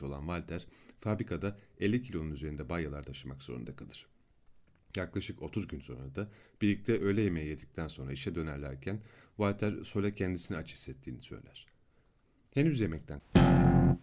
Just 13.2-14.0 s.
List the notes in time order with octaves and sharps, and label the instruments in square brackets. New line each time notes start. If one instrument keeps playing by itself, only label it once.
[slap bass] F#1 C3 F3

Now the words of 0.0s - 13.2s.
olan Walter, fabrikada 50 kilonun üzerinde balyalar taşımak zorunda kalır. Yaklaşık 30 gün sonra da birlikte öğle yemeği yedikten sonra işe dönerlerken Walter Sol'e kendisini aç hissettiğini söyler. Henüz yemekten